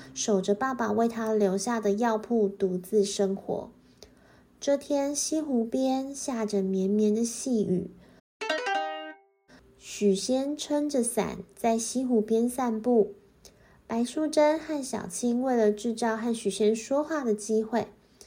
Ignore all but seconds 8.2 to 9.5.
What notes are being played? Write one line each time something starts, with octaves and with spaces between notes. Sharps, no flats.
A4
D#4
B4
G4
D#4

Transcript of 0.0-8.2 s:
守着爸爸为他留下的药铺，独自生活。这天，西湖边下着绵绵的细雨，